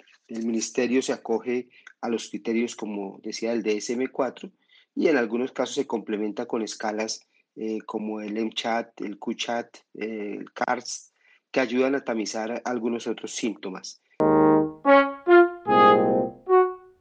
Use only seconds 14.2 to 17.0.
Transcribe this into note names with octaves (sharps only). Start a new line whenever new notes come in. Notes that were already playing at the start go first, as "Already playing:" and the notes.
Already playing: D#2 D#3 G#3
C#4
F4
C2 A#2 G#3 C4 G#4
F#4